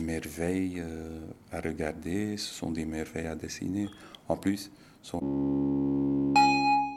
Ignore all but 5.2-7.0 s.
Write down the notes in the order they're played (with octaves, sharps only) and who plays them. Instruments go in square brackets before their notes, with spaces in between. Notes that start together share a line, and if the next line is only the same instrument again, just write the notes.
[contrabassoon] C#2
[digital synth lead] G#5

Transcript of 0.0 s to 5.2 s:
merveilles euh, à regarder, ce sont des merveilles à dessiner. En plus, sont